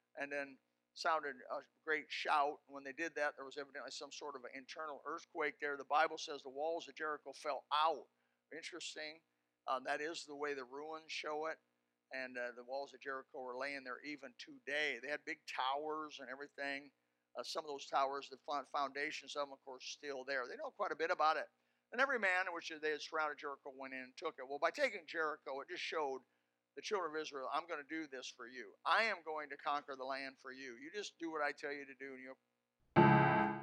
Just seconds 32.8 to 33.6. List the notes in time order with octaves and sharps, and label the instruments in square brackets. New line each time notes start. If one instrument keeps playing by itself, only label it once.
[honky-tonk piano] C#2 A2 F3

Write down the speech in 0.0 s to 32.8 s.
and then sounded a great shout. When they did that, there was evidently some sort of an internal earthquake there. The Bible says the walls of Jericho fell out. Interesting. Uh, that is the way the ruins show it and uh, the walls of Jericho are laying there even today. They had big towers and everything. Uh, some of those towers, the foundations of them, of course, still there. They know quite a bit about it. And every man in which they had surrounded Jericho went in and took it. Well, by taking Jericho, it just showed the children of Israel, I'm going to do this for you. I am going to conquer the land for you. You just do what I tell you to do, and you'll